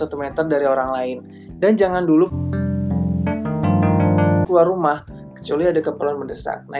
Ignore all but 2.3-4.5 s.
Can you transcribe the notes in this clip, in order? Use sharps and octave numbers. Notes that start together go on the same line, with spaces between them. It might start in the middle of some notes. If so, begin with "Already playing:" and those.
Already playing: F2 C3 D4
G3
F2
A3 D4
D#3 D#4
G2 F3 F4
D#3 D#4
F3 D4
D4